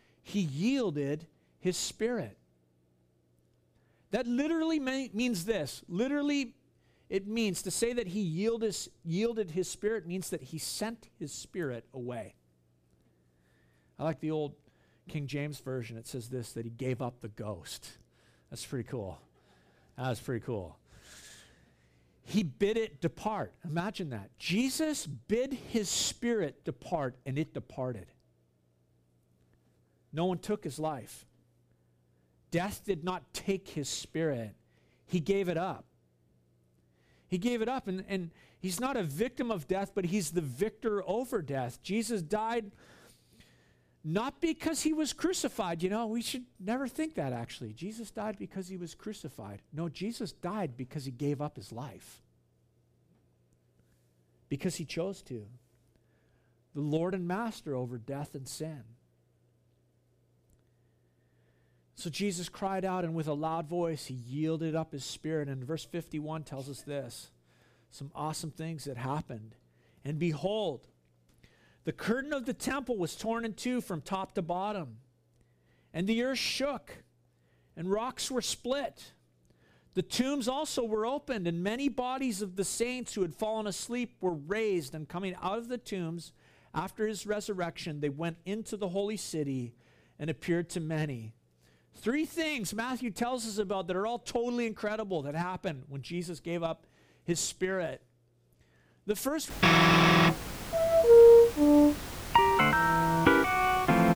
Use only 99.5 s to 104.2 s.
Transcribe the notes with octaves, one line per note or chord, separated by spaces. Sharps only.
E3 F#3
E5
A#4
D4
G4 A#5
D3 A3 C5 F#5 E6
E3 A#5 E6 G6
C#4 E4 G4 A#4 B4
F#4 F#5 D6
E3 F3 A3 C4 F4